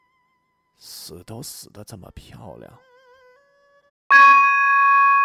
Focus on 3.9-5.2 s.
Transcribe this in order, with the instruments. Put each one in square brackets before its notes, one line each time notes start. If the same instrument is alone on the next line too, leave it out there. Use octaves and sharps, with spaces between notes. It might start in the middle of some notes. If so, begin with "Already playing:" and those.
[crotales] C#6 G#6 D#7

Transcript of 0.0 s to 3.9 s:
死都死的这么漂亮。”